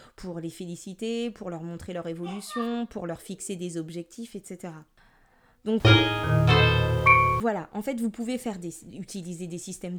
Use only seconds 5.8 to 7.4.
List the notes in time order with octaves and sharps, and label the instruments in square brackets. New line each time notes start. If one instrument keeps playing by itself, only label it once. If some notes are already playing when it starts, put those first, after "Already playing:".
[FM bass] A2 [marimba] D#4 [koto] G#4 A#4 D#5
[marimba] E2 A#2 D#3
[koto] B2 A4 C5
[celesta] C#6 C#7 D7